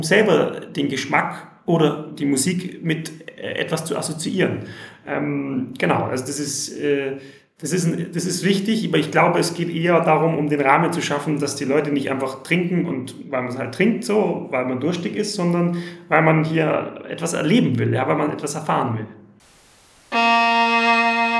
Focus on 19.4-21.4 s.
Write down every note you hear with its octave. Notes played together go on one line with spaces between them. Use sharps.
A#3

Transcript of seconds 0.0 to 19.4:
selber den Geschmack oder die Musik mit äh, etwas zu assoziieren. Ähm, genau, also das ist, äh, das, ist, das ist wichtig, aber ich glaube, es geht eher darum, um den Rahmen zu schaffen, dass die Leute nicht einfach trinken und weil man es halt trinkt so, weil man durstig ist, sondern weil man hier etwas erleben will, ja, weil man etwas erfahren will.